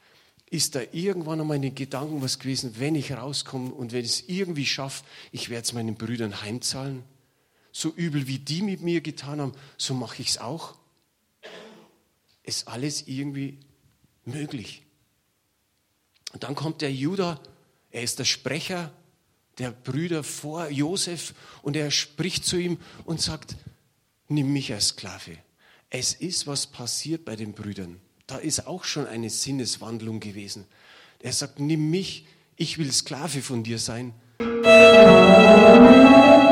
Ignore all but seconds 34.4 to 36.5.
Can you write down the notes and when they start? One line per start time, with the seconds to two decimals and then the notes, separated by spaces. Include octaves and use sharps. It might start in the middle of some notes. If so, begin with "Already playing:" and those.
Already playing: A#3
34.65 A#3 E5
34.79 A#3
34.93 G#3
35.05 F#3 E5
35.24 G3
35.37 A3
35.44 G#3
35.54 A#3
35.64 G3
35.73 B3
35.84 C4 E5
36.03 C#4
36.23 D4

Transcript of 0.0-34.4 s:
Ist da irgendwann einmal in den Gedanken was gewesen, wenn ich rauskomme und wenn ich es irgendwie schaffe, ich werde es meinen Brüdern heimzahlen? so übel wie die mit mir getan haben, so mache ich es auch. Ist alles irgendwie möglich. Und dann kommt der Judah, er ist der Sprecher der Brüder vor Josef und er spricht zu ihm und sagt, nimm mich als Sklave. Es ist was passiert bei den Brüdern. Da ist auch schon eine Sinneswandlung gewesen. Er sagt, nimm mich, ich will Sklave von dir sein.